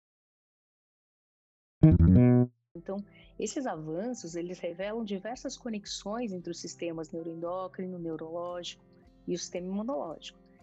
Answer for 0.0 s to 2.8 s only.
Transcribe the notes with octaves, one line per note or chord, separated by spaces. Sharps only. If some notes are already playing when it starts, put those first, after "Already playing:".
D#3
F2
E2
F#2
B2